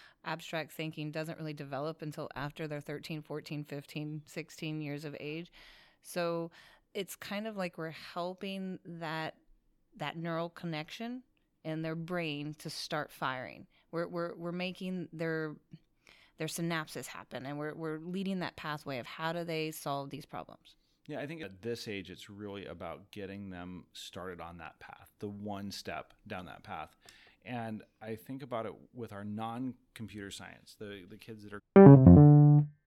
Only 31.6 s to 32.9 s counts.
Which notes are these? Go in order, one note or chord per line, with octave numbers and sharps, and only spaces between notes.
G3
C#3
C3
F2
D3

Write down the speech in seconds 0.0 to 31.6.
abstract thinking doesn't really develop until after they're 13 14 15 16 years of age so it's kind of like we're helping that that neural connection in their brain to start firing we're we're, we're making their their synapses happen and we're, we're leading that pathway of how do they solve these problems yeah, I think at this age, it's really about getting them started on that path, the one step down that path. And I think about it with our non computer science, the, the kids that are